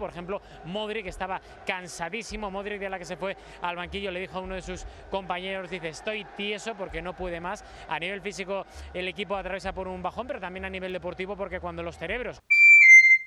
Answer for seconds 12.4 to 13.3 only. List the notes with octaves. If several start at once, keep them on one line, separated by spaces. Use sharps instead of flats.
D7
C7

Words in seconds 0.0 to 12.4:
por ejemplo, Modric estaba cansadísimo, Modric de la que se fue al banquillo le dijo a uno de sus compañeros, dice, estoy tieso porque no puede más, a nivel físico el equipo atraviesa por un bajón, pero también a nivel deportivo porque cuando los cerebros,